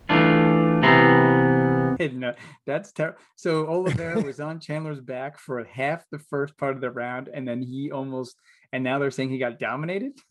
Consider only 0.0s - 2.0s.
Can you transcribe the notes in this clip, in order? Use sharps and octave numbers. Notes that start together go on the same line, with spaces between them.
E3 A3 D4 F4
C3 E3 B3 E4 A#5 C6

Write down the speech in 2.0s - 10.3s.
didn't know. That's terrible. So Oliveira was on Chandler's back for half the first part of the round, and then he almost. And now they're saying he got dominated.